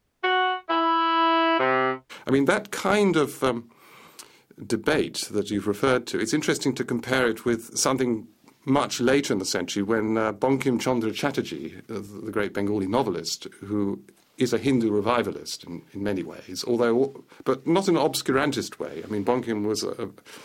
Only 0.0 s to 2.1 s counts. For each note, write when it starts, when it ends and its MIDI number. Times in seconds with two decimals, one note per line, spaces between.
0.23 0.53 66
0.69 1.55 64
1.59 1.90 48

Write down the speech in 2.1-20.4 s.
I mean, that kind of um, debate that you've referred to, it's interesting to compare it with something much later in the century when uh, Bankim Chandra Chatterjee, uh, the great Bengali novelist, who is a Hindu revivalist in, in many ways, although, but not in an obscurantist way. I mean, Bankim was a, a,